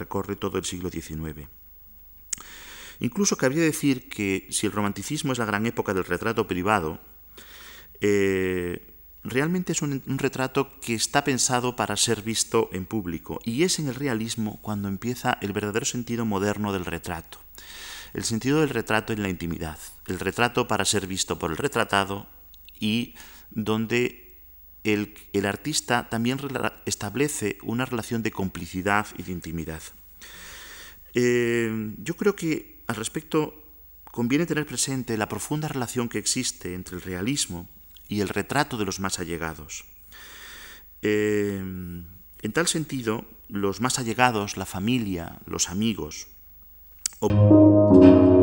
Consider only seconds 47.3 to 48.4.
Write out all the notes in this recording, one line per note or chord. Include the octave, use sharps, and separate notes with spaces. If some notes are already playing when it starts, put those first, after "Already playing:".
Already playing: G#2
D#4
F#2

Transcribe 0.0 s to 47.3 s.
recorre todo el siglo XIX. Incluso cabría decir que si el romanticismo es la gran época del retrato privado, eh, realmente es un, retrato que está pensado para ser visto en público, y es en el realismo cuando empieza el verdadero sentido moderno del retrato. El sentido del retrato en la intimidad, el retrato para ser visto por el retratado y donde el, artista también establece una relación de complicidad y de intimidad. Eh, yo creo que al respecto conviene tener presente la profunda relación que existe entre el realismo y el retrato de los más allegados. Eh, en tal sentido, los más allegados, la familia, los amigos, o